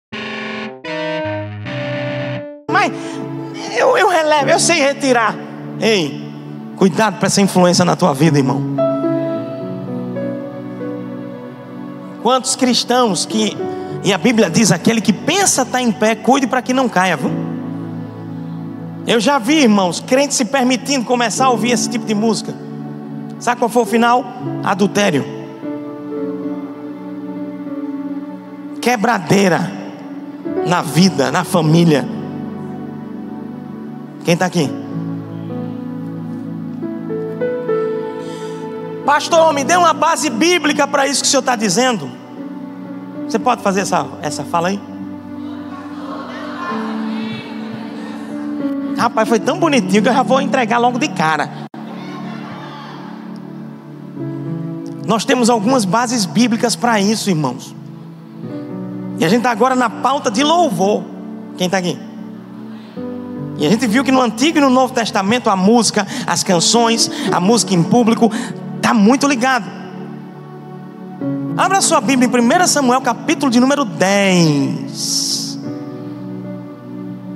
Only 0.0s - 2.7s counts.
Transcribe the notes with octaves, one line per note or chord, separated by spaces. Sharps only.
C3 A3 G#4
E3 D#4 B4
G#2
B1 C3 D4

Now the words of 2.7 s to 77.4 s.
mas eu, eu relevo, eu sei retirar. Ei, cuidado para essa influência na tua vida, irmão. Quantos cristãos que E a Bíblia diz: aquele que pensa estar tá em pé, cuide para que não caia, viu? Eu já vi, irmãos, crentes se permitindo começar a ouvir esse tipo de música. Sabe qual foi o final? Adultério. Quebradeira na vida, na família. Quem está aqui? Pastor, me dê uma base bíblica para isso que o senhor está dizendo. Você pode fazer essa, essa fala aí? Rapaz, foi tão bonitinho que eu já vou entregar logo de cara. Nós temos algumas bases bíblicas para isso, irmãos. E a gente está agora na pauta de louvor. Quem está aqui? E a gente viu que no Antigo e no Novo Testamento a música, as canções, a música em público Está muito ligado. Abra sua Bíblia em 1 Samuel, capítulo de número 10.